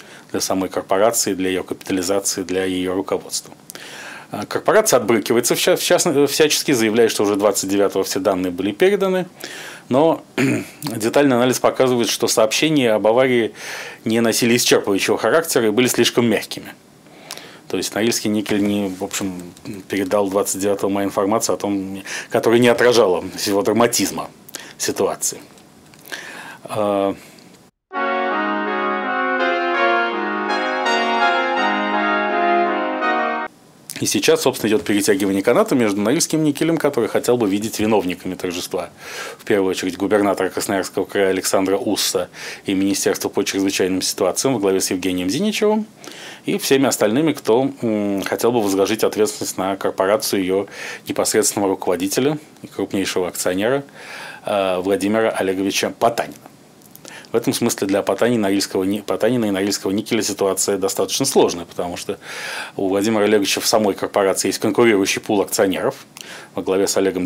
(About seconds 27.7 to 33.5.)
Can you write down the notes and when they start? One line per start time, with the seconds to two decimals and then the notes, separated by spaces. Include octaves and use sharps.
27.92 A#3 C#4 F#4
28.28 G#3 D#4 F#4
28.65 G#3 C#4 F#4 G#4
29.01 C4 F#4
29.37 C4 F4 G#4 C5
29.73 A#3 F4 A#4 C#5
30.10 G#3 D#4 F#4
30.46 C4 D#4 F#4 F5 G#5
30.82 A#3 C#4 F#4 F#5 A#5
31.19 C4 F4 F5 G#5
31.55 G#3 C4 D#4 F#5 A#5
31.91 G#3 D#4 F#4 F5 G#5
32.28 G#3 C4 F4
32.64 C4 D#4 F#4
33.00 A#3 D#4 F#4 D#5 F#5